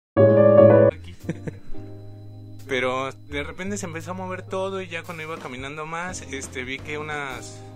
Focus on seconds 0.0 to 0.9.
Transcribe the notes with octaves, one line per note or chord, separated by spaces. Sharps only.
A2 G#3 C#5
D5
A2 G#3 C#5
B4